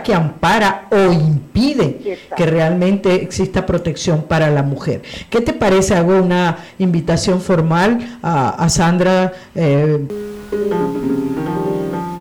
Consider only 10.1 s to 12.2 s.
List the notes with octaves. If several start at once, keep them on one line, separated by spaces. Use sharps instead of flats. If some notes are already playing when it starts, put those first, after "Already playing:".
Already playing: G#3
G#3
G3
F3
C#3
C#3
C3
C#3
D#3
F3
G3
G3
F3